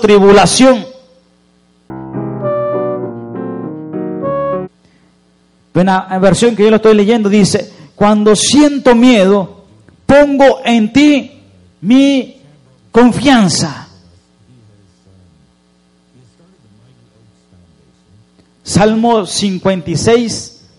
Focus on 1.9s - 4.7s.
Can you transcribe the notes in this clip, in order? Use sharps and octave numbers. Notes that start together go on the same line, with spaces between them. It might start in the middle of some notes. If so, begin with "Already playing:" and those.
Already playing: C2
C3 E3 G#3
B2 D5
F#3 B3 D4 F#4
A#2
F#3 A3 C4
D#3
F#3 A#3 D#4
D2 C#5
F#3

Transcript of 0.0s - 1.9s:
tribulación.